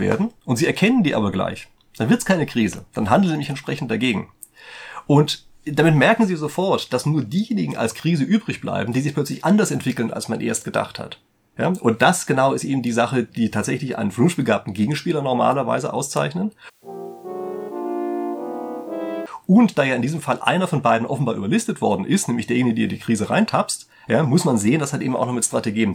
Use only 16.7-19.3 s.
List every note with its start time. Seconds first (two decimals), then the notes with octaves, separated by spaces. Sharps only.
16.84 A#2 F3 G4
17.24 D3 F#3 G#3 F#4
17.71 A#3 D4 F4
18.36 F3 A#3 B3 C#4 D#4
18.85 E3 G3 G#3 D#4 E4 C5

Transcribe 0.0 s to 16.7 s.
werden und Sie erkennen die aber gleich. Dann wird es keine Krise. Dann handeln Sie nämlich entsprechend dagegen. Und damit merken Sie sofort, dass nur diejenigen als Krise übrig bleiben, die sich plötzlich anders entwickeln, als man erst gedacht hat. Ja, und das genau ist eben die Sache, die tatsächlich einen vernunftbegabten Gegenspieler normalerweise auszeichnen.